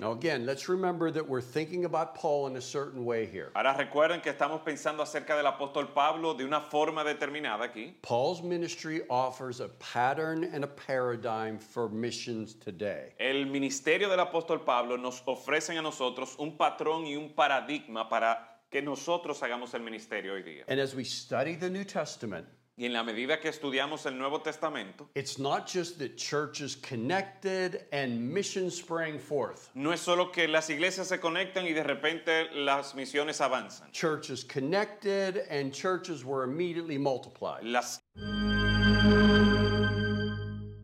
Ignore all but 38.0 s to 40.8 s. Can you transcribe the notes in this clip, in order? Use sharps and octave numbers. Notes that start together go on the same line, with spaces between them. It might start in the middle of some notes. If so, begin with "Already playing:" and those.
G#1 G#3 G6